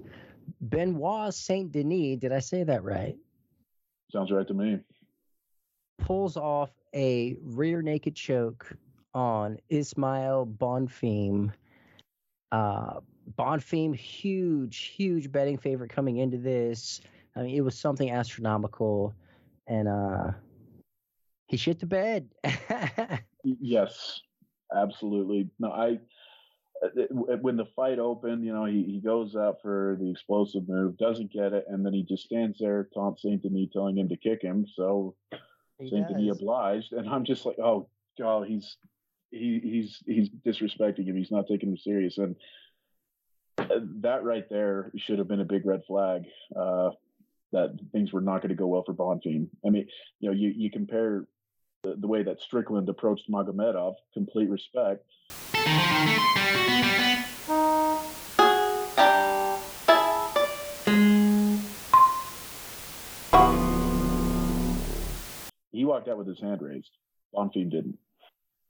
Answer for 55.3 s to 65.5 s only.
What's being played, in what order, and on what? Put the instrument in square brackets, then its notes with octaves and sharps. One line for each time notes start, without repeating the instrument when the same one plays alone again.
[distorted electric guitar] A4
D#3
F3
D#3
A3
C6
G3
F#4
B3
G3
B3
[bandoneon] D#4
[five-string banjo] F#4 G#4
G3 D4 G4 G5 A#5
E4 G#4 E5 A5
D5
[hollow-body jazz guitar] G#3
[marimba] C6
[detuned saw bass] D1 [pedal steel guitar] F3 B3 [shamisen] G3 E4 F#4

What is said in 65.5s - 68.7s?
He walked out with his hand raised. Bonfim didn't.